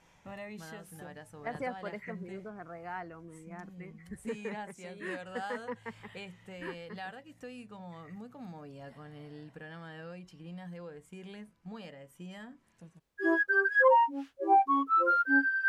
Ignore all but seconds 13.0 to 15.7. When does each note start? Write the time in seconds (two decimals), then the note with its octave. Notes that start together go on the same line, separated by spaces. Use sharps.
13.20 E4 G4 G#6
13.50 G4 G6
13.64 G6
13.69 G#6
13.79 C5 C6
13.89 A#5
14.08 C#4
14.39 E4 G4 C#5
14.48 G5
14.68 C#4 C#6
14.87 E6
14.97 F4 C5
15.07 F6
15.26 C#4 G6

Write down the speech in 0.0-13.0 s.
maravilloso. Un abrazo para Gracias toda por la estos gente. minutos de regalo, mediarte. Sí, gracias, de verdad. Este, la verdad que estoy como muy conmovida con el programa de hoy, chiquilinas, debo decirles, muy agradecida. Total.